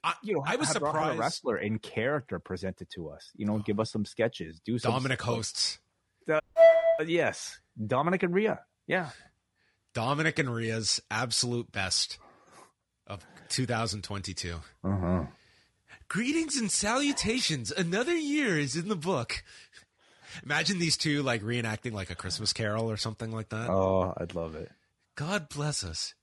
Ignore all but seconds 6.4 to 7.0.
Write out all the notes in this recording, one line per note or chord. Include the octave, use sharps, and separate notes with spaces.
E5